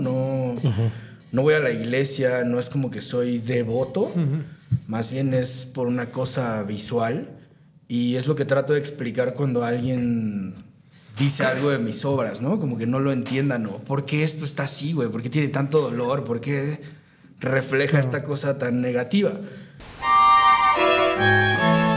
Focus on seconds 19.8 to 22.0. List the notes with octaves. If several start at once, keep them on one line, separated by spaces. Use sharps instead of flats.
G5 A#5 C6 D6
E4 F#4 B4 D5 E5 F5
G#2 F#4 G5 G#5 G#6
E3 A3 A4 C#5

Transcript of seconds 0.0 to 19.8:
No, no voy a la iglesia, no es como que soy devoto, más bien es por una cosa visual y es lo que trato de explicar cuando alguien dice algo de mis obras, ¿no? Como que no lo entiendan, ¿no? ¿Por qué esto está así, güey? ¿Por qué tiene tanto dolor? ¿Por qué refleja esta cosa tan negativa?